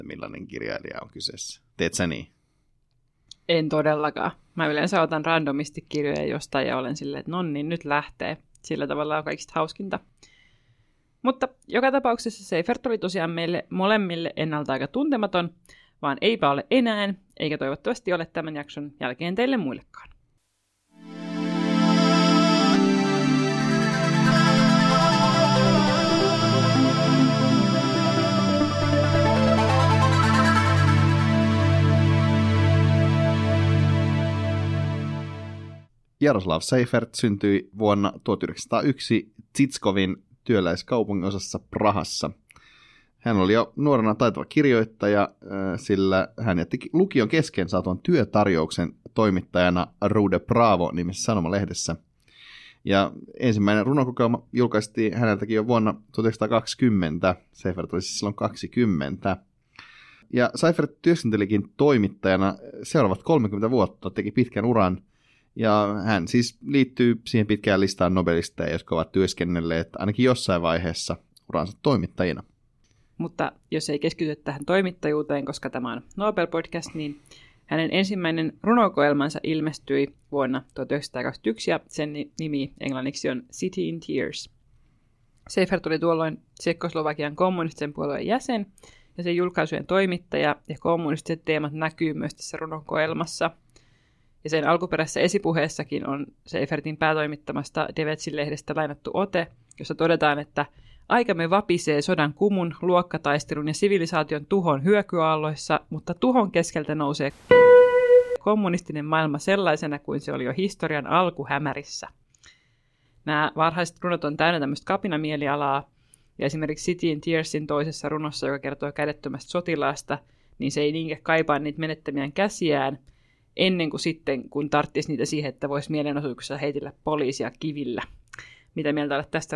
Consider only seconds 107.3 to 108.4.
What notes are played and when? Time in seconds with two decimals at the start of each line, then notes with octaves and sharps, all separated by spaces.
107.51 B4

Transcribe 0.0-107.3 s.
millainen kirjailija on kyseessä. Teet sä niin? En todellakaan. Mä yleensä otan randomisti kirjoja jostain ja olen silleen, että no niin, nyt lähtee. Sillä tavalla on kaikista hauskinta. Mutta joka tapauksessa Seifert oli tosiaan meille molemmille ennalta aika tuntematon, vaan eipä ole enää, eikä toivottavasti ole tämän jakson jälkeen teille muillekaan. Jaroslav Seifert syntyi vuonna 1901 Tsitskovin työläiskaupungin osassa Prahassa– hän oli jo nuorena taitava kirjoittaja, äh, sillä hän jätti lukion kesken saatuan työtarjouksen toimittajana Rude Bravo nimisessä sanomalehdessä. Ja ensimmäinen runokokoelma julkaistiin häneltäkin jo vuonna 1920. Seifert oli siis silloin 20. Ja Seifert työskentelikin toimittajana seuraavat 30 vuotta, teki pitkän uran. Ja hän siis liittyy siihen pitkään listaan nobelisteja, jotka ovat työskennelleet ainakin jossain vaiheessa uransa toimittajina. Mutta jos ei keskitytä tähän toimittajuuteen, koska tämä on Nobel-podcast, niin hänen ensimmäinen runokoelmansa ilmestyi vuonna 1921 ja sen nimi englanniksi on City in Tears. Seifert tuli tuolloin Tsekkoslovakian kommunistisen puolueen jäsen ja sen julkaisujen toimittaja ja kommunistiset teemat näkyy myös tässä runokoelmassa. Ja sen alkuperäisessä esipuheessakin on Seifertin päätoimittamasta Devetsin lehdestä lainattu ote, jossa todetaan, että– Aikamme vapisee sodan kumun, luokkataistelun ja sivilisaation tuhon hyökyaalloissa, mutta tuhon keskeltä nousee